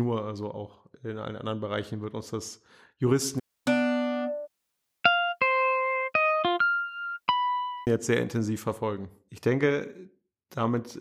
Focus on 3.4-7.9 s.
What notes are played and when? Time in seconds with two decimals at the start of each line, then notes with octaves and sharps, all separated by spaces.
3.67 B3 D4
5.05 F5
5.42 C5
6.15 D#5
6.45 F4
6.60 F6
7.29 B5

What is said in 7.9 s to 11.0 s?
jetzt sehr intensiv verfolgen. Ich denke, damit